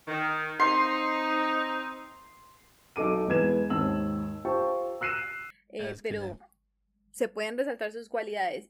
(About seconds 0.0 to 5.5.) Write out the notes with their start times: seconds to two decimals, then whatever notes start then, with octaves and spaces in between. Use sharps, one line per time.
0.08 D#3
0.60 C4 D#4 C6
2.96 B1 D#4 A4 D6 D#7
3.27 E2 G#3 B3 G#6 E7
3.70 D#2 G#2 D#3 A5 E6 F#7
4.45 F4 G4 C5 G5 A5 C#6
5.01 E6 F#6 C7 D#7 E7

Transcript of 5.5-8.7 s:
eh, Es que pero se pueden resaltar sus cualidades.